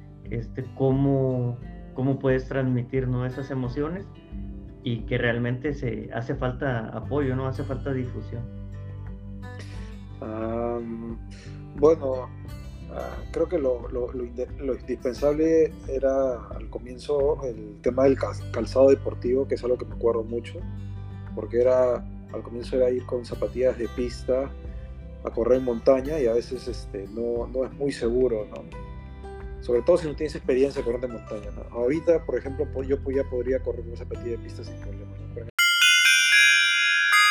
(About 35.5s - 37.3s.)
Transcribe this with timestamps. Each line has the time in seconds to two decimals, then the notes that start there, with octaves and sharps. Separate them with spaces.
35.59 F6 C7 F#7
35.82 F#6 D#7 F7 F#7
36.05 F#6 G6 D7 D#7
36.32 G#6 D7
37.12 D#6 G#6 C7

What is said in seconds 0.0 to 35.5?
este, cómo, cómo puedes transmitir ¿no? esas emociones y que realmente se hace falta apoyo, no hace falta difusión. bueno, Ah, creo que lo, lo, indispensable era al comienzo el tema del calzado deportivo, que es algo que me acuerdo mucho, porque era al comienzo era ir con zapatillas de pista a correr en montaña y a veces este, no, no es muy seguro, ¿no? sobre todo si no tienes experiencia corriendo en montaña. Ahorita, por ejemplo, yo ya podría correr con zapatilla de pista sin problema, pero en